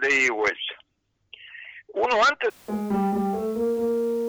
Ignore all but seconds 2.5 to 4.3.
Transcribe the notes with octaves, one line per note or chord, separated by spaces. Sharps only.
G#3
G3
G3
A3
A#3
A#3